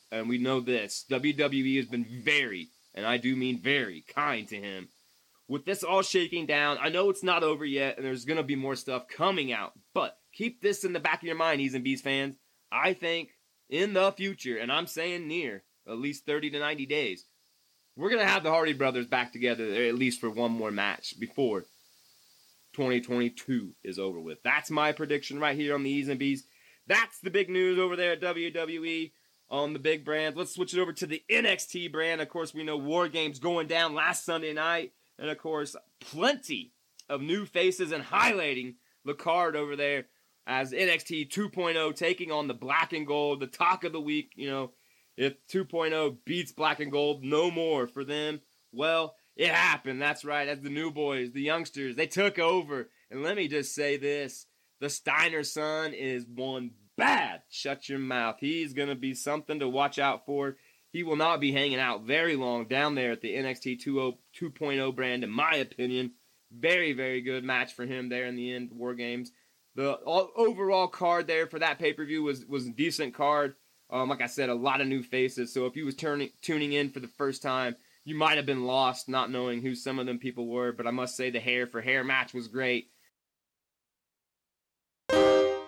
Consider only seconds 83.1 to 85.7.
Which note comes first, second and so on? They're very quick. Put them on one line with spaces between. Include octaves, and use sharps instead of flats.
C5 D#4 G4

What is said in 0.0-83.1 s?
And we know this WWE has been very, and I do mean very, kind to him. With this all shaking down, I know it's not over yet, and there's going to be more stuff coming out. But keep this in the back of your mind, E's and B's fans. I think in the future, and I'm saying near, at least 30 to 90 days, we're going to have the Hardy brothers back together at least for one more match before 2022 is over with. That's my prediction right here on the E's and B's. That's the big news over there at WWE on the big brand. Let's switch it over to the NXT brand. Of course, we know War Games going down last Sunday night. And of course, plenty of new faces and highlighting the card over there as NXT 2.0 taking on the black and gold, the talk of the week. You know, if 2.0 beats black and gold, no more for them. Well, it happened. That's right. As the new boys, the youngsters, they took over. And let me just say this the Steiner son is one bad. Shut your mouth. He's going to be something to watch out for. He will not be hanging out very long down there at the NXT 2.0 brand, in my opinion. Very, very good match for him there in the end, War Games. The overall card there for that pay per view was, was a decent card. Um, like I said, a lot of new faces. So if you was turning tuning in for the first time, you might have been lost not knowing who some of them people were. But I must say the hair for hair match was great,